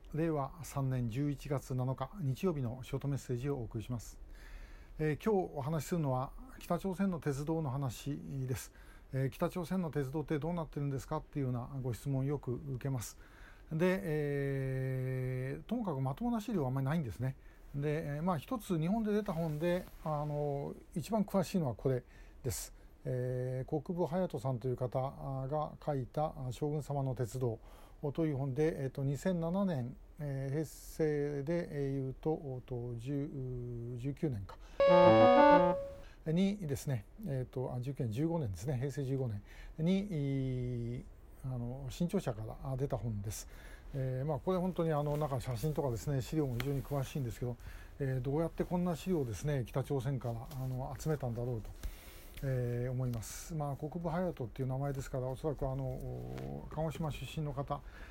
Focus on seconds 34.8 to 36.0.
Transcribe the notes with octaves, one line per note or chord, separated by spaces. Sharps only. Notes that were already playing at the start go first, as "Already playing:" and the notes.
Already playing: C#5
F3
A2
B3
D4
F3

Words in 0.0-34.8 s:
令和3年11月7日日曜日のショートメッセージをお送りします、えー、今日お話しするのは北朝鮮の鉄道の話です、えー、北朝鮮の鉄道ってどうなってるんですかっていうようなご質問をよく受けます。で、えー、ともかくまともな資料はあんまりないんですね。で、まあ一つ日本で出た本であの一番詳しいのはこれです、えー、国分隼人さんという方が書いた「将軍様の鉄道」という本で、えー、と2007年、えー、平成で いうとと19年か